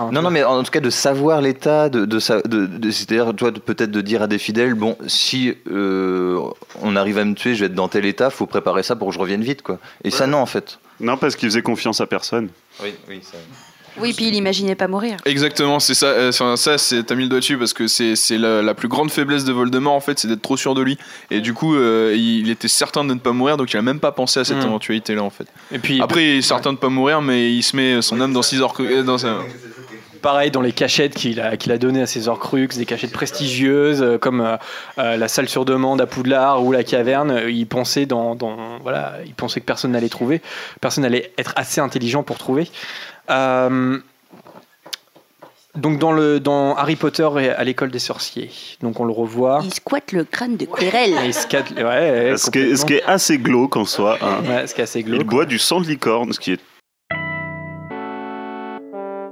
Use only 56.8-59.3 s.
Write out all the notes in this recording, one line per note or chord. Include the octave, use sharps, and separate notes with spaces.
F#2 D#3 E5 B5
A3 C#4 F#4 A4
G3